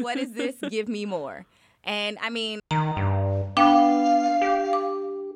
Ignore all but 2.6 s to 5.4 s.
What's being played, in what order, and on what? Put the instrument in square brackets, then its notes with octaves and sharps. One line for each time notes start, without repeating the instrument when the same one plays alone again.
[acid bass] D#3 [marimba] A#5
[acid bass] G2
[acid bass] B3 [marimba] D4 G5 D6 [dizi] F5
[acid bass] G4
[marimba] D6